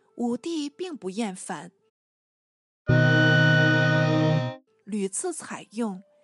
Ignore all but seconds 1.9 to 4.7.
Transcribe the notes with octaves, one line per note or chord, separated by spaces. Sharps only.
B2 D#3 C4 D#4 D#5 F#6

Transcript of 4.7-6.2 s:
屡次采用，